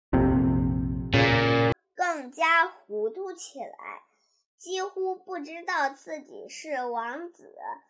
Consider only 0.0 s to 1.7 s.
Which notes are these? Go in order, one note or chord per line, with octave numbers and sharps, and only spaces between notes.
A#1 F2 C3
A#2 C#3